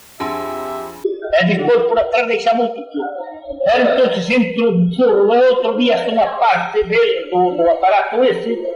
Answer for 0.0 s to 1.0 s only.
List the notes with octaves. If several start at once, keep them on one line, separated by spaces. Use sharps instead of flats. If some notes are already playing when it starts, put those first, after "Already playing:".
F2 D4 G4 G#4 E5 G#5 A5 C6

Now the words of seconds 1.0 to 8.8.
E despois por atrás deixamos outro chorro. Era entonces entre un chorro e outro víase unha parte de, do, do aparato ese